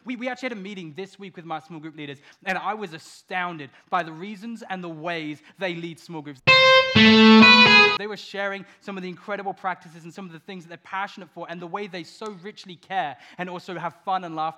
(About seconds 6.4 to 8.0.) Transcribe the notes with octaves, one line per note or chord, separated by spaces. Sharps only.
C5
A3
B4
G#4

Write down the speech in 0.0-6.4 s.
We, we actually had a meeting this week with my small group leaders, and I was astounded by the reasons and the ways they lead small groups.